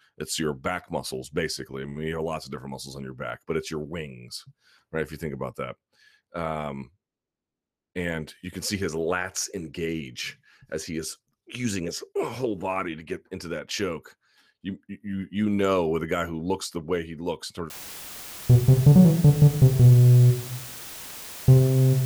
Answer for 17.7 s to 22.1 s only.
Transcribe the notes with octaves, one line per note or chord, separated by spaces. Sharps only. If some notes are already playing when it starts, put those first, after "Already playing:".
B2
C3
D3
F#3
E3
D3
D3
C3
B2
C3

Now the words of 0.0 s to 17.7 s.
It's your back muscles, basically. I mean, you have lots of different muscles on your back, but it's your wings, right? If you think about that. Um, and you can see his lats engage as he is using his whole body to get into that choke. You you you know with a guy who looks the way he looks in terms